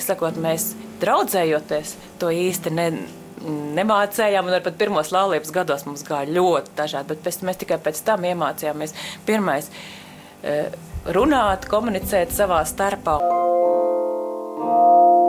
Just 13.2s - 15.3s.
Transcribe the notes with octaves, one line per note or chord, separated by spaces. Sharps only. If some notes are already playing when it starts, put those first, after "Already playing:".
Already playing: F3 A#3 F4 D#5
C5
A3 D#4
F3 A#3 D#4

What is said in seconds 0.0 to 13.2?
sakot, mēs draudzējoties to īsti ne, nemācījām. Un pat pirmos laulības gados mums gāja ļoti dažādi. Bet pēc, mēs tikai pēc tam iemācījāmies. Pirmais, eh, runāt, komunicēt savā starpā